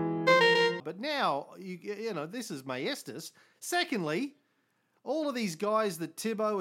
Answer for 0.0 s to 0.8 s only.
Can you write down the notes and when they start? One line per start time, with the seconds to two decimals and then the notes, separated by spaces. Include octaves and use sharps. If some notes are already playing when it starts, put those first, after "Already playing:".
Already playing: E3 G#3
0.27 F3 C5
0.41 A#4
0.55 A#4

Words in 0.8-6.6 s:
but now you you know this is maiestas. Secondly, all of these guys that Tibbo